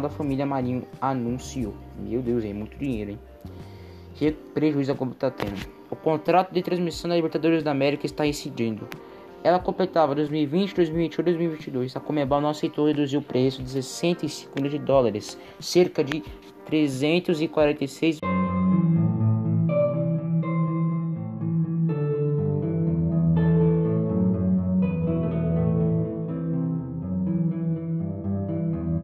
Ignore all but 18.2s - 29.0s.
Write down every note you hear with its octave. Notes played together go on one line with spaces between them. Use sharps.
F#2 C5
F#2
E3
A2
A2
E3
C3 D5
E3
E3
E3 C5
E3
E3
A2
E3
E3
D3 A4
D3
G2
E3
E2
E2
E3 A4
E3
A2
F#2
F#2
F#2
E2 B4
B2 E4
A3
E2 B3
A2 A3
E3
E3
E3 C4
C3
E2
F#2
E3
E3
E3
G2
G2
E3
E2